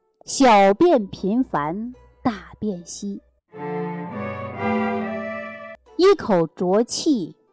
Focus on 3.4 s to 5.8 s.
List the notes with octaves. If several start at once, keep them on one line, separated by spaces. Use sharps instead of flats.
D3 F3 A4
G2 B2 G#3 B3 C#5 D5
F#2 A2 G4 B4 F5
D5 E5